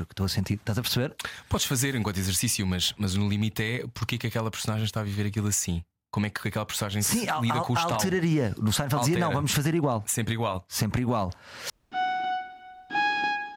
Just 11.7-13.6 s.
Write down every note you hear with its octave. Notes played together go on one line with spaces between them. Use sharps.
F#5
G#5